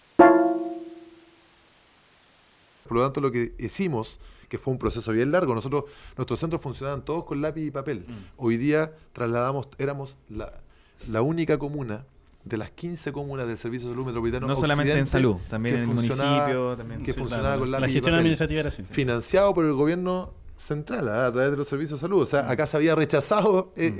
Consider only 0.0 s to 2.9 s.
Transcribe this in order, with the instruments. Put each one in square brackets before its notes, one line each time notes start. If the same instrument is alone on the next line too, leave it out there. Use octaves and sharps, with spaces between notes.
[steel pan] E4 F4 C#5 F5 A5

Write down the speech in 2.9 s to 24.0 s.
Por lo tanto, lo que hicimos, que fue un proceso bien largo, nosotros, nuestros centros funcionaban todos con lápiz y papel. Mm. Hoy día trasladamos, éramos la, la única comuna de las 15 comunas del Servicio de Salud Metropolitano. No solamente en salud, también en el municipio. También, que funcionaba con lápiz La gestión administrativa era así. Financiado por el gobierno central ¿eh? a través de los servicios de salud. O sea, acá se había rechazado eh, Mm.